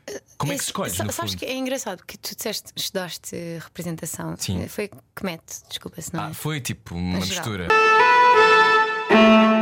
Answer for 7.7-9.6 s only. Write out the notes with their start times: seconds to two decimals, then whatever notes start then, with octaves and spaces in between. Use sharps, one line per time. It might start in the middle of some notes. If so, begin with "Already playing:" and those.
Already playing: A4
7.99 B4
8.35 A4
9.10 A3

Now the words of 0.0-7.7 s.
Como é que se escolhes? No Sabes que é engraçado porque tu disseste, estudaste representação. Sim. Foi que mete, desculpa se não Ah, é. foi tipo uma No geral, mistura.